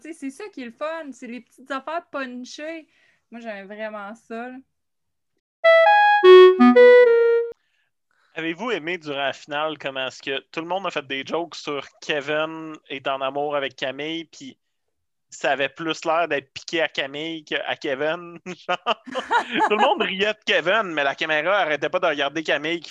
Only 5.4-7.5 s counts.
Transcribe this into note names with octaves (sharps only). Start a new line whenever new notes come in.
E5
G#5
F#4
B3
B4
A#4